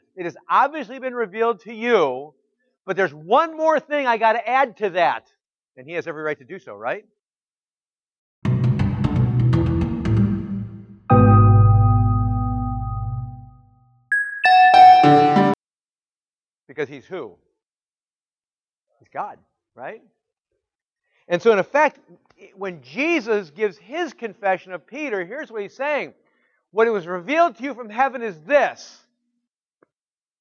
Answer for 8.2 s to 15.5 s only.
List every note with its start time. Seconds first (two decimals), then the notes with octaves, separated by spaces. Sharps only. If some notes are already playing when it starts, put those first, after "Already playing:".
8.45 B1
8.64 C#2
8.79 G2
9.04 D3
9.16 B2
9.39 E3
9.53 E2
9.66 E2
9.81 A#3
10.05 A1
10.17 G3
11.10 G#1 G#2 B2 B3 G5 D#6
14.12 G#6
14.44 F#5 A6 E7
14.74 F#5 G5
15.03 D3
15.36 G3